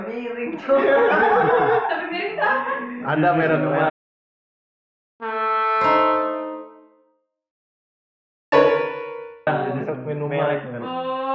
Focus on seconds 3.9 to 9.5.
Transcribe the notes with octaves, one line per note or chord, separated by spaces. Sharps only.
A3
D#4 C5
A#4 B4 C#5 A5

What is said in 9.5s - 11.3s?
Resep minuman. Oh.